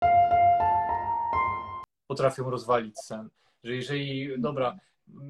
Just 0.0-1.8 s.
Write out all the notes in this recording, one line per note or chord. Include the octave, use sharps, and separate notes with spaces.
F5
F5
A5
A#5
C6